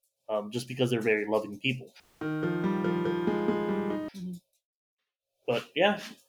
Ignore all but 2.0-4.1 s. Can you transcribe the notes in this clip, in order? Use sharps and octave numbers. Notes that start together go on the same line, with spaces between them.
D#3
F3
G3
F3
F3
G#3
G#3
G3
D#4